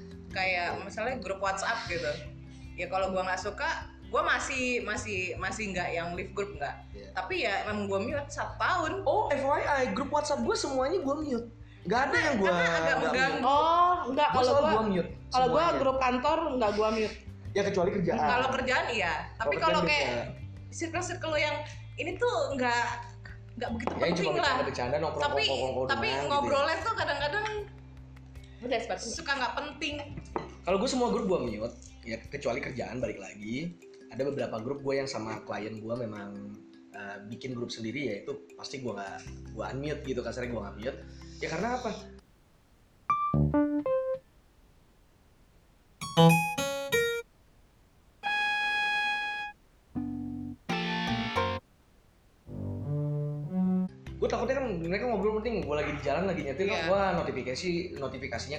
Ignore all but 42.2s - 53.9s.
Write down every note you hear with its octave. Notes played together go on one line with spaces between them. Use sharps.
D6
D2
D4
C5
C#6
E3
G#5
C#4
A#4
G#5
F#1 B3 D4
F3 A#3 G4 A4 A5
B1 A#2 A3 G4
F#2 F#4 A#4 C5
G1
D3
F#3